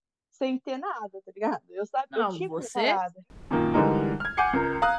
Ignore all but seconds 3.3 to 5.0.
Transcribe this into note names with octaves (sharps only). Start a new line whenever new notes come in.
F#2 A#2 D#3 A#3
D3 E3 G3 G#3 D#4 A#4
F6 G#6
F#5 G#5 D6 G6 C7 C#7
C#2 A#4
F5 A#5 D#6 F#6